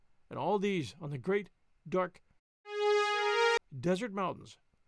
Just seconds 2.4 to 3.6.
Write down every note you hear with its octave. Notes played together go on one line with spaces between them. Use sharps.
G#4
A#4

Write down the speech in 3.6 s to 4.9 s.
desert mountains,